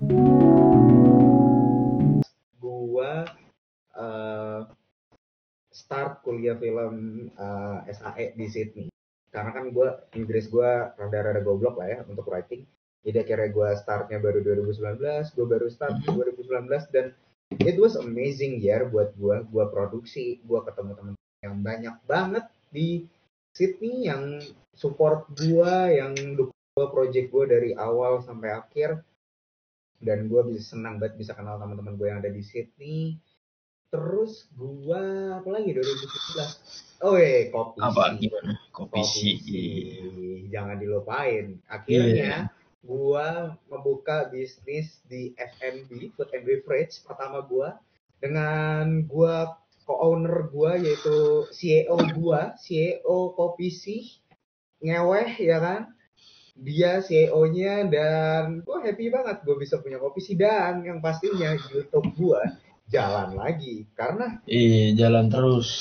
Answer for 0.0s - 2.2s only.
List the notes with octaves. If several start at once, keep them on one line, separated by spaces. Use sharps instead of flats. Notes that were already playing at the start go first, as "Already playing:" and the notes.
Already playing: C#3 G#3
F#4
B3
C#4
E4
F#4
B2 A3 D4
B3
C#4
C#4
D3 G#3